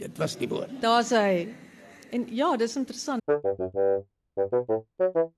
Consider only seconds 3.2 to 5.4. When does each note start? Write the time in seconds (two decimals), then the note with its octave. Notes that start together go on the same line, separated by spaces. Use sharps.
3.28 D3
3.44 G2
3.59 F#2
3.75 G2
4.37 G2
4.53 B2
4.69 A2
5.00 F#3
5.15 E3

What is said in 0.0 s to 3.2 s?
Dit was die woord. Daar's hy. En ja, dis interessant.